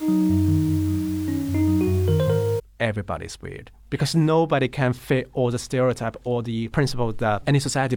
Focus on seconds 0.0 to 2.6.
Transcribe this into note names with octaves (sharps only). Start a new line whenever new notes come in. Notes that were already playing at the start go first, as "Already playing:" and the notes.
Already playing: D#4
F#3
F#2
D#3
F#2
F#3
F#2
D#3 C#4
F#2
D#4
F#3
F#4
F#2
D#3 A#4
C5
G#2 A#4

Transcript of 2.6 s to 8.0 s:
everybody's weird because nobody can fit all the stereotype or the principles that any society